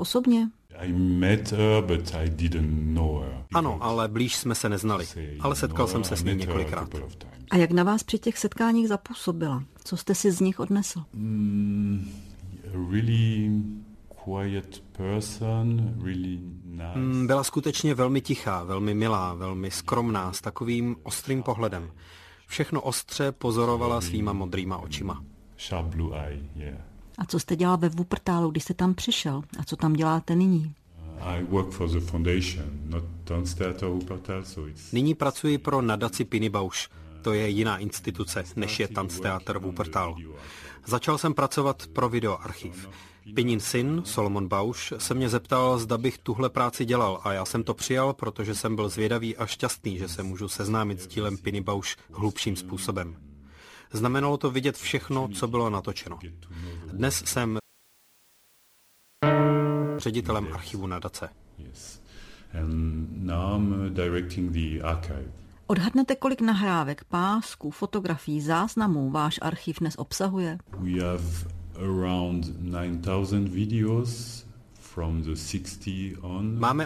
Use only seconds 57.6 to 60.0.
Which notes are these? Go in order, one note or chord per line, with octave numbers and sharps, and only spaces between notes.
D3 D#4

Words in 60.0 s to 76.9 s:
ředitelem archivu nadace. Odhadnete, kolik nahrávek, pásků, fotografií, záznamů váš archiv dnes obsahuje? We have around 9000 videos Máme